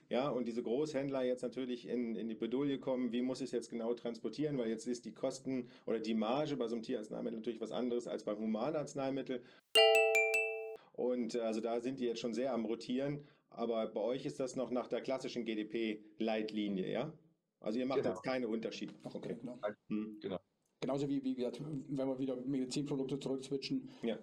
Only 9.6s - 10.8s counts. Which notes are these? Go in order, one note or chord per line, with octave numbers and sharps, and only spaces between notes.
A4 E5 G5 F7
E7
D7
E7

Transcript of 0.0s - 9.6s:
ja, und diese Großhändler jetzt natürlich in, in die Bedouille kommen, wie muss ich es jetzt genau transportieren, weil jetzt ist die Kosten oder die Marge bei so einem Tierarzneimittel natürlich was anderes als beim Humanarzneimittel